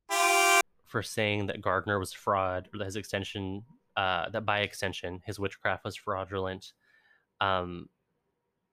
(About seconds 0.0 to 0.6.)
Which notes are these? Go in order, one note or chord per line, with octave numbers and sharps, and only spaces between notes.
F4 G4